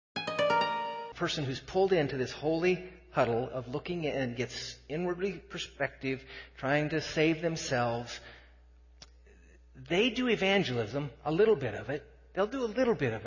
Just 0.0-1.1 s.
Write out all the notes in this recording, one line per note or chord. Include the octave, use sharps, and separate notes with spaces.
G#5
D#5
D5
A#4
A#5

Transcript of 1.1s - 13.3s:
person who's pulled into this holy huddle of looking and gets inwardly perspective, trying to save themselves. They do evangelism, a little bit of it. They'll do a little bit of